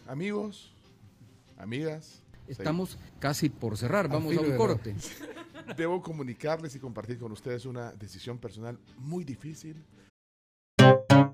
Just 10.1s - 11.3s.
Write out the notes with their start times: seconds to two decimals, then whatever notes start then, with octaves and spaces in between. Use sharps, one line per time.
10.79 C3 C4
11.10 C#3 C#4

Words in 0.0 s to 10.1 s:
Amigos, amigas. Estamos casi por cerrar, vamos a filo un corte. Debo comunicarles y compartir con ustedes una decisión personal muy difícil